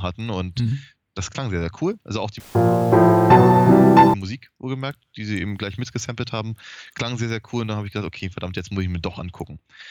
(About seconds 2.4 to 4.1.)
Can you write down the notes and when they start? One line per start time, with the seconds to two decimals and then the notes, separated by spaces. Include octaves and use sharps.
2.55 A#2 F3
2.92 A2 F3
3.30 B2 F#3 A5
3.67 C3 E3 G3
3.97 A5